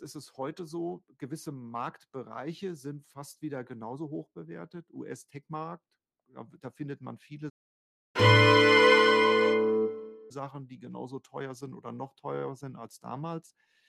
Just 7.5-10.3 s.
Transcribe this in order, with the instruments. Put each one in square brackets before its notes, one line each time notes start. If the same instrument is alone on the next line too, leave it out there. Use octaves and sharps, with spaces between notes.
[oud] A2 [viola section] D4 B4 C6